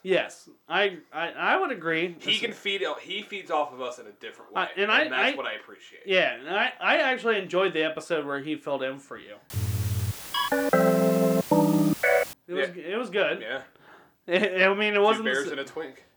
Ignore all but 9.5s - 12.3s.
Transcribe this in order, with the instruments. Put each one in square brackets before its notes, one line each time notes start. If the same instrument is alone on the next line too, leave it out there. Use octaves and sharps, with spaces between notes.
[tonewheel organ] F#2 A2
B5 C#6 G#6
C#4 B4 D5
F3 G3 C4 A4 C5 E5
E3 G3 D4 D#4
B4 C#5 D5 E5 F#5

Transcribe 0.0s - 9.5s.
Yes, I I, I would agree. He can feed he feeds off of us in a different way, Uh, and I- that's I- what I appreciate. Yeah, and I, I actually enjoyed the episode where he filled in for you.